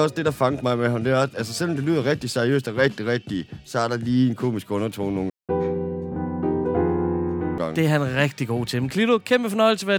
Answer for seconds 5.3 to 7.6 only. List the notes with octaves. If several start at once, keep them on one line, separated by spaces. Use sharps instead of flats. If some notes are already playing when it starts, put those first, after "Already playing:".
F2 D#3 B3 G4 B4
F2 D#3 B3
D#4 G4
B4
F2 D#3 B3 F4 G#4
D#3 B3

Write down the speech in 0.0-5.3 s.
også det, der fangede mig med ham. Det er, altså, selvom det lyder rigtig seriøst og rigtig, rigtig, så er der lige en komisk undertone nogle